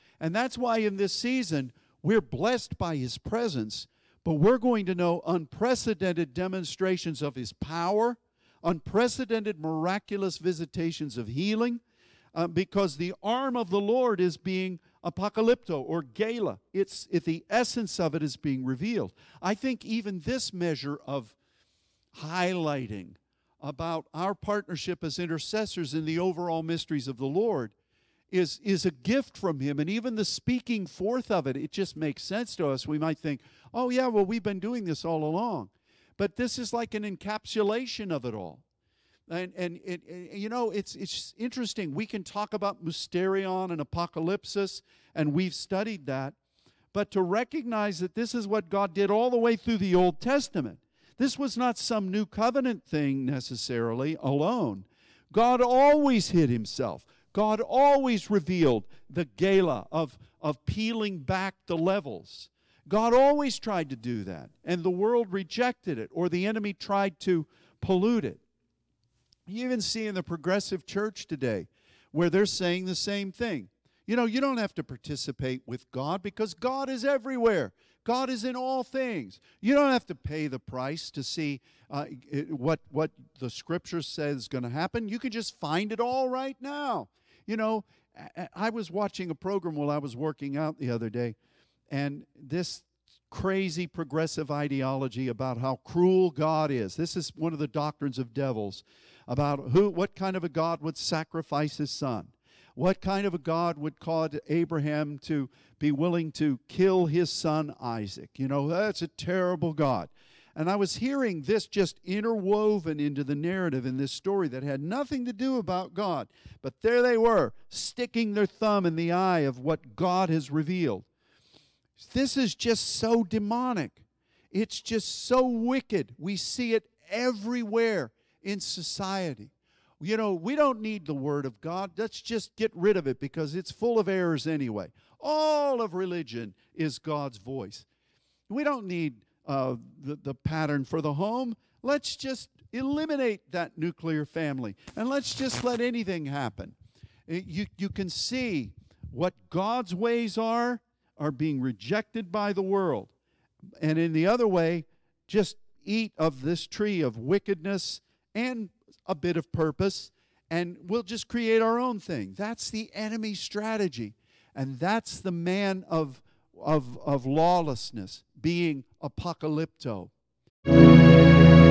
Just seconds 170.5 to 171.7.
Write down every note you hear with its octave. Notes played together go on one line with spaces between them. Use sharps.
E2 C#3 E3 C#5
C#5